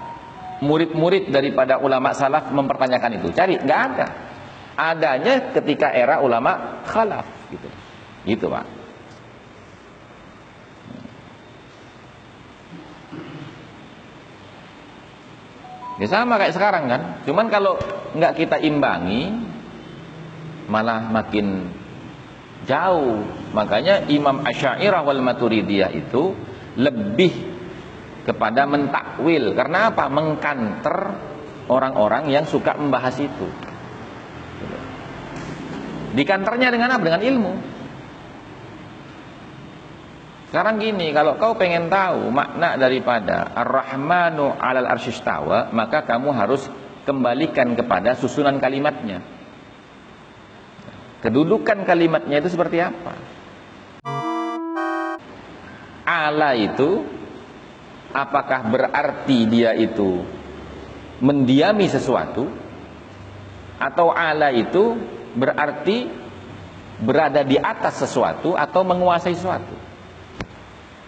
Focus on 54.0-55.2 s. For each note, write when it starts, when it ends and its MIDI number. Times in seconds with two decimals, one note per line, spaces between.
54.05 54.20 49
54.05 54.56 58
54.05 54.56 83
54.05 54.56 86
54.22 54.51 64
54.52 55.14 64
54.76 55.15 66
54.76 55.15 75
54.76 55.15 79